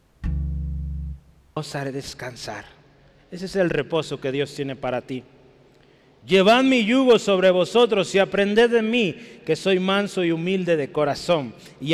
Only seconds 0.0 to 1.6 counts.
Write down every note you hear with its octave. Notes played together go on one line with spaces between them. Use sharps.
C#2 E3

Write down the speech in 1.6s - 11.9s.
os haré descansar. Ese es el reposo que Dios tiene para ti. Llevad mi yugo sobre vosotros y aprended de mí, que soy manso y humilde de corazón, y